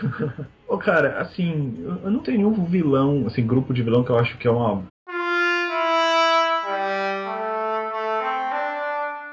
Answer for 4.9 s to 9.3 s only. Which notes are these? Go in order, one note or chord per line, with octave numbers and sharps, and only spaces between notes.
F4
E4
G3
A3
A3
C4
D4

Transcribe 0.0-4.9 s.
Ô, cara, assim, eu eu não tenho nenhum vilão, assim, grupo de vilão que eu acho que é uma